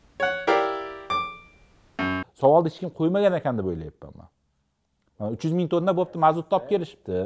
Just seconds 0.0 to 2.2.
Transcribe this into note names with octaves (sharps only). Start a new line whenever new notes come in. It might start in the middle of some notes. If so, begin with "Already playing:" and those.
C#5 F#5
E4 G4 A#4 D5 E5 F5
D6
F#2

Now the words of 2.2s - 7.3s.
savolni hech kim qo'ymagan ekan deb o'ylayapman man. Uch yuz ming tonna bo'pti mazutni olib kelishibdi.